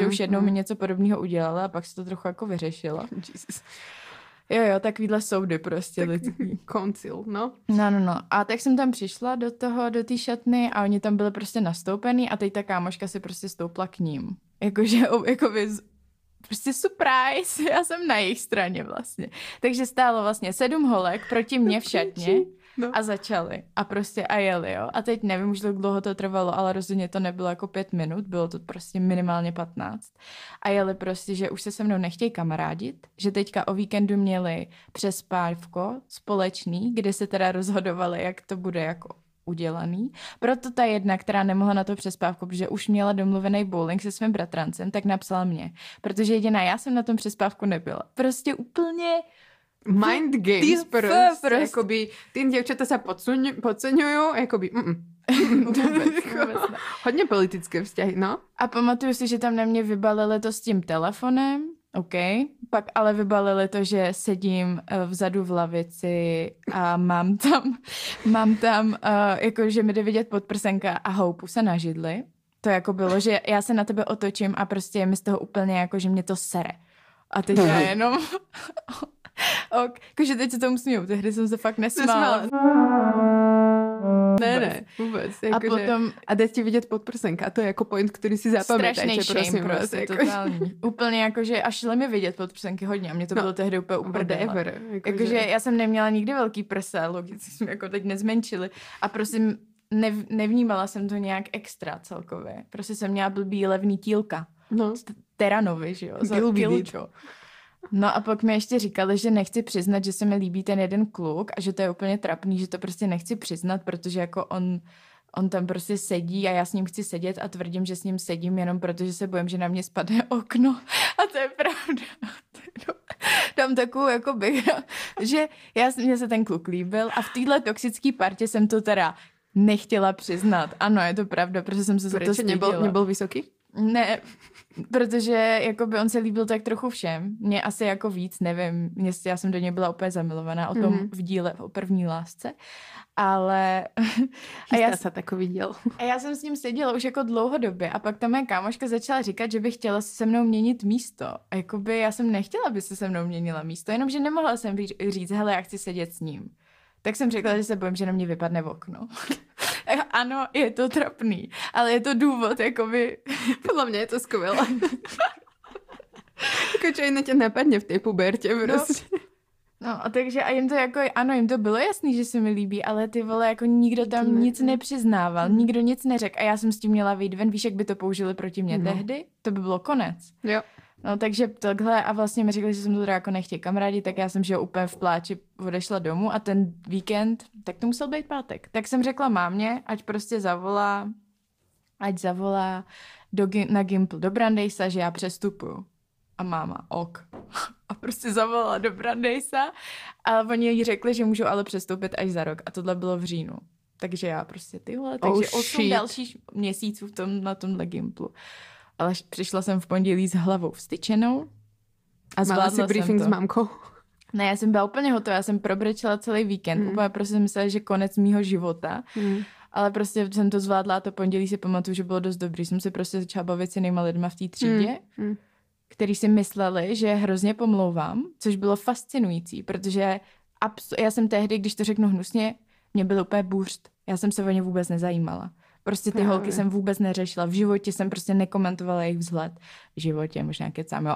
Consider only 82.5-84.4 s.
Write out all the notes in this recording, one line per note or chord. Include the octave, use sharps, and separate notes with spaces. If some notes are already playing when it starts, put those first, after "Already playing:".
C#4
D4
B3
B3
A3
A3
G3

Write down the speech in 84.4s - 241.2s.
ne, ne, vůbec. A Jako, potom že, a jde ti vidět podprsenka, a to je jako point, který si zapamětajte, strašný prosím vás. prostě, Jako, totální. Úplně jako, že až šly mi vidět podprsenky hodně a mě to No, bylo tehdy úplně uprdele. whatever. Jako, Jakože já jsem neměla nikdy velký prsa, logicky jsme jako teď nezmenšili. A prosím, nev, nevnímala jsem to nějak extra celkově. Prostě jsem měla blbý levný tílka. no. Teranovi, že jo, za Gilby. No a pak mi ještě říkali, že nechci přiznat, že se mi líbí ten jeden kluk a že to je úplně trapný, že to prostě nechci přiznat, protože jako on, on tam prostě sedí a já s ním chci sedět a tvrdím, že s ním sedím jenom protože se bojím, že na mě spadne okno. A to je pravda. Tam takovou jako bych, že já, mně se ten kluk líbil a v téhle toxické partě jsem to teda nechtěla přiznat. Ano, je to pravda, protože jsem se za to Proč styděla. nebyl, nebyl vysoký? Ne, protože jako by on se líbil tak trochu všem. Mně asi jako víc, nevím. Mě, já jsem do něj byla úplně zamilovaná o tom Mhm. mm-hmm. v díle o první lásce. Ale a já, se takový děl. a já jsem s ním seděla už jako dlouhodobě a pak ta moje kámoška začala říkat, že by chtěla se mnou měnit místo. A jakoby já jsem nechtěla, aby se se mnou měnila místo, jenomže nemohla jsem ří- říct, hele, já chci sedět s ním. Tak jsem řekla, že se bojím, že na mě vypadne v okno. ano, je to trapný, ale je to důvod, jakoby, Podle mě je to skvělé. jako čo jiné tě napadne v té pubertě prostě. No, a takže a jim to jako, ano, jim to bylo jasný, že se mi líbí, ale ty vole, jako nikdo tam ne- nic nepřiznával, nikdo nic neřekl a já jsem s tím měla vyjít ven, víš, jak by to použili proti mně No. tehdy? To by bylo konec. Jo. No, takže takhle a vlastně mi řekli, že jsem to teda jako nechtěl kamarádi, tak já jsem, že úplně v pláči odešla domů a ten víkend, tak to musel být pátek. Tak jsem řekla mámě, ať prostě zavolá, ať zavolá do, na Gimpl do Brandejsa, že já přestupuju. A máma, ok. A prostě zavolala do Brandejsa a oni jí řekli, že můžou ale přestoupit až za rok. A tohle bylo v říjnu. Takže já prostě tyhle, takže Oh, oh, 8 shit. dalších měsíců v tom, na tomhle Gimplu. Ale přišla jsem v pondělí s hlavou vstyčenou a Mala zvládla si briefing jsem s to. mamkou. Ne, já jsem byla úplně hotová, já jsem probrečela celý víkend, Hmm. mm. úplně prostě jsem myslela, že konec mýho života, Mm. ale prostě jsem to zvládla a to pondělí si pamatuju, že bylo dost dobrý. Jsem se prostě začala bavit s jinýma lidma v té třídě, Mm. Mm. který si mysleli, že hrozně pomlouvám, což bylo fascinující, protože abs- já jsem tehdy, když to řeknu hnusně, mě byl úplně bůřt. Já jsem se o ně vůbec nezajímala. Prostě ty Právě. holky jsem vůbec neřešila. V životě jsem prostě nekomentovala jejich vzhled. V životě možná kecám, jo.